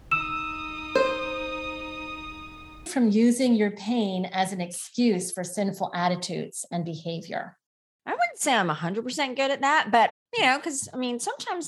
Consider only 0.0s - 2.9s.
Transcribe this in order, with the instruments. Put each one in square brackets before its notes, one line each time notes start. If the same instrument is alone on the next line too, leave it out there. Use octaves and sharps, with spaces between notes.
[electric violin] D#4 D#6 [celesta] E6 E7
[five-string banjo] C5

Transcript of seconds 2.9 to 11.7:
from using your pain as an excuse for sinful attitudes and behavior? I wouldn't say I'm 100% good at that, but you know, cuz I mean, sometimes